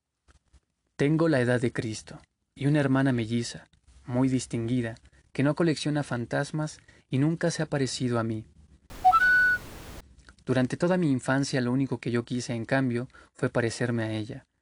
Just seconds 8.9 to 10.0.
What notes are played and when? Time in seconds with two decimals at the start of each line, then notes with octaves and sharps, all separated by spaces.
9.04 F#5
9.12 E6
9.20 F#6